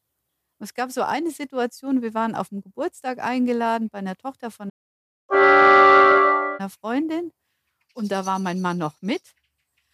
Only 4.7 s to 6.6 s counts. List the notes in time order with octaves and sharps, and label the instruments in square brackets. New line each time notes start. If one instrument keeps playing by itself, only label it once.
[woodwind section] D4 G4 C#5 D5 E5 F5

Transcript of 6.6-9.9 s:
einer Freundin und da war mein Mann noch mit.